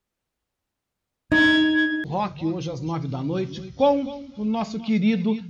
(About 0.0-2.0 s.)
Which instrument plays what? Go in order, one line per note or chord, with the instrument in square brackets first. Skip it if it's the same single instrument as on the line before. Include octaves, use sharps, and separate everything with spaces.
[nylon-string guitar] D#4 [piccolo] G#6